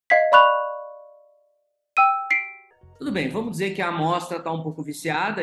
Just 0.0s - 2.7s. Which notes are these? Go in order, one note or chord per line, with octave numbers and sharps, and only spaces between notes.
D#5 F5 G#6 B6
D5 F5 B5 C#6 F#6 F7
G5 E6 D#7
B6 C7 D7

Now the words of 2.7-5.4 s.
Tudo bem, vamos dizer que a amostra está um pouco viciada,